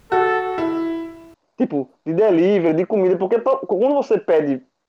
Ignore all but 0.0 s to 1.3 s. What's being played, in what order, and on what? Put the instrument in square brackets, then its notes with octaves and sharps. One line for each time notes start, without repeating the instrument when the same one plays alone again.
[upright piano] F#4 [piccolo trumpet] A4
[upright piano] E4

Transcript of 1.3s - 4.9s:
Tipo, de delivery, de comida, porque quando você pede